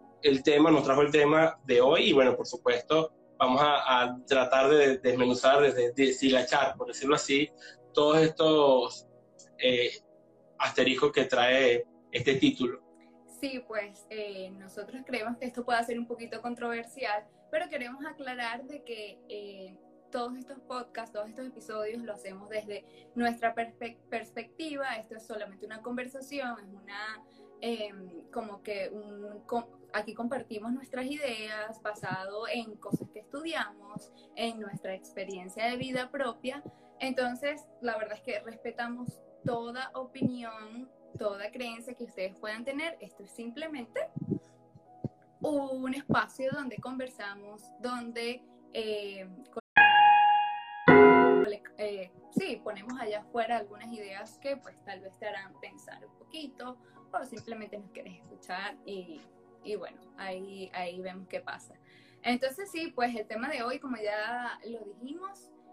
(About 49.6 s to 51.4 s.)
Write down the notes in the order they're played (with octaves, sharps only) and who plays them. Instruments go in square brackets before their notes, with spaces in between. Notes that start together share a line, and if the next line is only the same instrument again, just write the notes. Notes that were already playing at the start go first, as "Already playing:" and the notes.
[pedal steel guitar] G#5 A#5
[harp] C4 F#4 G#4 [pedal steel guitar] B4 F5